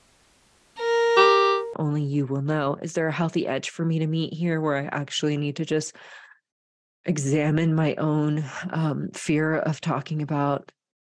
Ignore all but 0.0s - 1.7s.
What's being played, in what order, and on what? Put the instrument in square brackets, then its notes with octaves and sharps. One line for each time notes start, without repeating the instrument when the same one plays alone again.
[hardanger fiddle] A#4
[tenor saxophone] G4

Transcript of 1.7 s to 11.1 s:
Only you will know. Is there a healthy edge for me to meet here where I actually need to just examine my own um, fear of talking about